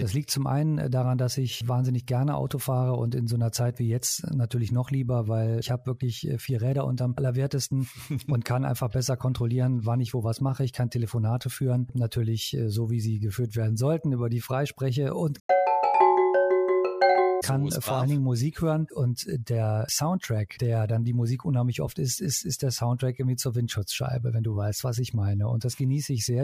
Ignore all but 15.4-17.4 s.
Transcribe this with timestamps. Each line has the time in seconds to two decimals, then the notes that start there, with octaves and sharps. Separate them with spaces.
15.49 C#5 F#5
15.67 A#4 A5
15.83 A#4 G#5
15.94 A5
16.00 F#4 G#5
16.17 F#4
16.34 C#5
16.51 F#4
16.68 F#4
16.85 A#4
17.01 C#5 G5
17.09 F#5
17.15 F#4 G5